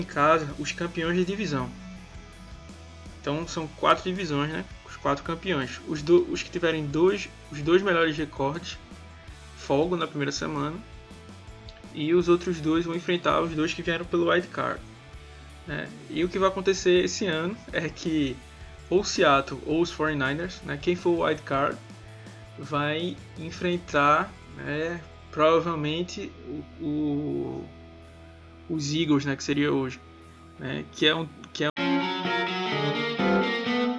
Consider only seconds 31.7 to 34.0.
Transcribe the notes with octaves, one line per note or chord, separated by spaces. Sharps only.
F3 C#4
F#3
F#3 F4 A#4
F#3
A3
D3 G#3
A#3
G3 B3 C4 F4 A4
A#3
A3 B3